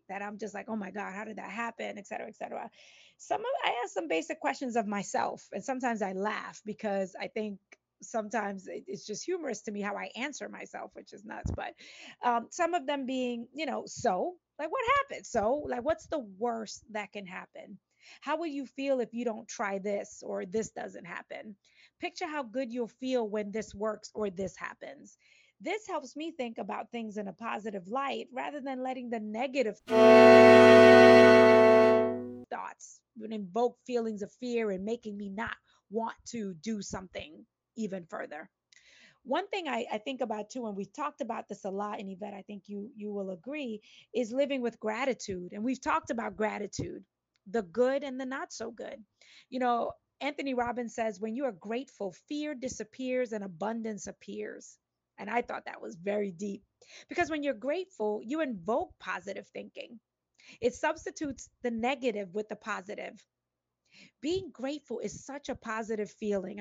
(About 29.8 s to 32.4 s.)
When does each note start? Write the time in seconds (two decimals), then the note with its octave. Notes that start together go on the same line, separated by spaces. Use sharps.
29.92 G#2 A3 B3 F#4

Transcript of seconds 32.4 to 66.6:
thoughts invoke feelings of fear and making me not want to do something even further. One thing I, I think about too, and we've talked about this a lot, and Yvette, I think you you will agree, is living with gratitude. And we've talked about gratitude, the good and the not so good. You know, Anthony Robbins says, when you are grateful, fear disappears and abundance appears. And I thought that was very deep because when you're grateful, you invoke positive thinking. It substitutes the negative with the positive. Being grateful is such a positive feeling.